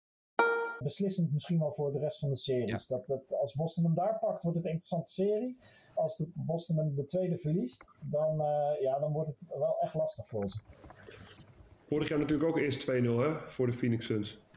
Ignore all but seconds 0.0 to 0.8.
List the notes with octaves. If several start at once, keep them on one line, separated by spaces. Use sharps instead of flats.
A#4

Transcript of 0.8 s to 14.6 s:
beslissend misschien wel voor de rest van de series. Dat, dat, als Boston hem daar pakt, wordt het een interessante serie. Als de, Boston hem de tweede verliest, dan, eh, ja, dan wordt het wel echt lastig voor ze. Vorig jaar natuurlijk ook eerst 2-0 hè, voor de Phoenix Suns.